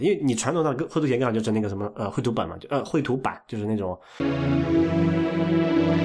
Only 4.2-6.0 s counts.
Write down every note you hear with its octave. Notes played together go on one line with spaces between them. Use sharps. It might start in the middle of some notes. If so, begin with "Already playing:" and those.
Already playing: E2 C#3 E3 C#4
F#2 E3 E4
F#2 E3
D4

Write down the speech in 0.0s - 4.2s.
因为你传统上绘图体验更好就是那个什么呃绘图本嘛，就呃绘图板就是那种